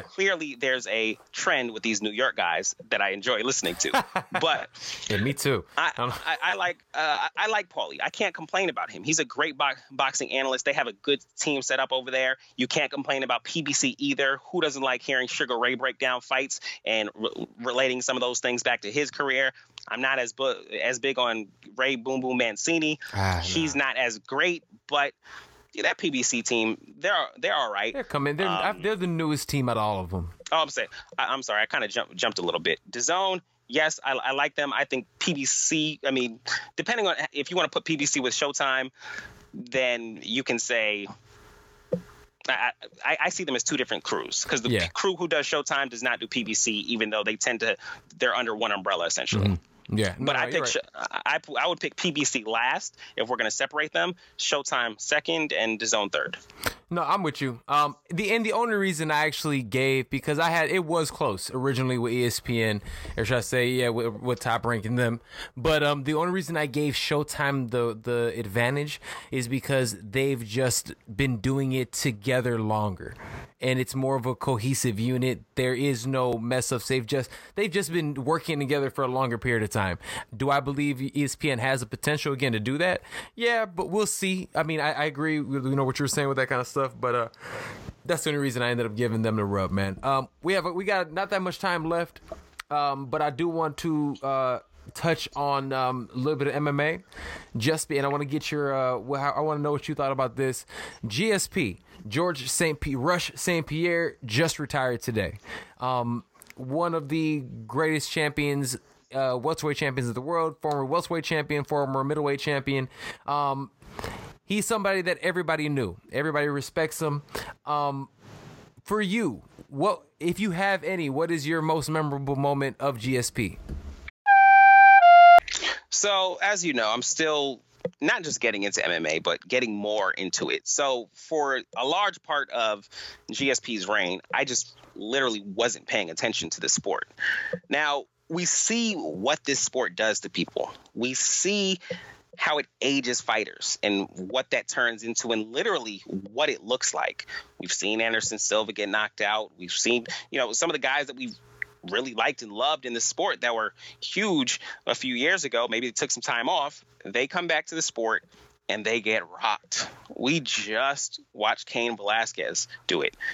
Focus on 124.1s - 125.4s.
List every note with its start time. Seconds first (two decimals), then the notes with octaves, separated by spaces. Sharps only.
124.28 G5
125.01 F5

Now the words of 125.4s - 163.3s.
So, as you know, I'm still not just getting into MMA, but getting more into it. So, for a large part of GSP's reign, I just literally wasn't paying attention to the sport. Now, we see what this sport does to people. We see how it ages fighters and what that turns into and literally what it looks like. We've seen Anderson Silva get knocked out. We've seen, you know, some of the guys that we've really liked and loved in the sport that were huge a few years ago. Maybe they took some time off. They come back to the sport and they get rocked. We just watched Cain Velasquez do it.